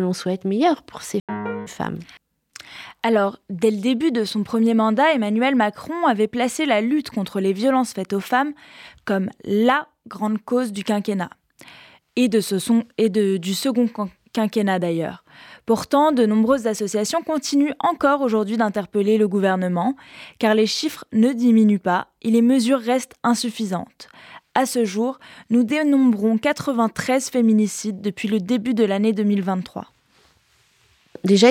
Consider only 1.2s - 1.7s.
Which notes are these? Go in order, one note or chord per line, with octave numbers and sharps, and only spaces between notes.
G#2
A#4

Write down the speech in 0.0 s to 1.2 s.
l'on souhaite meilleur pour ces